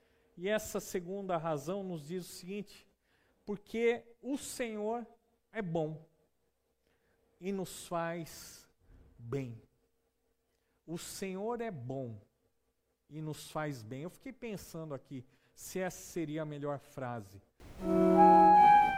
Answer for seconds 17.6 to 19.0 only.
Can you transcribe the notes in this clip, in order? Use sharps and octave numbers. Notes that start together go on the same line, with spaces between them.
F#3 E4
G#5
G5